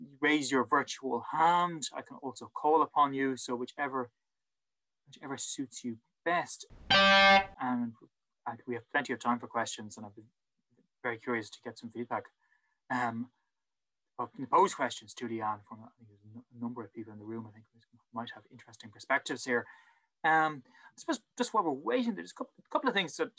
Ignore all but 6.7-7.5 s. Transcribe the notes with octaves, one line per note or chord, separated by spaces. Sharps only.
D5 G5